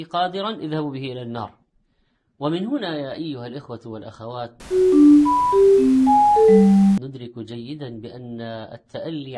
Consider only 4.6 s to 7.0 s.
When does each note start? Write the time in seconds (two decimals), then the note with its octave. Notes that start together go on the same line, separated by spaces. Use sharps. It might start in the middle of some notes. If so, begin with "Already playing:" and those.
4.70 F#4
4.92 D4
5.25 B5
5.52 G4
5.78 C4
6.07 G#5
6.36 A4
6.48 G3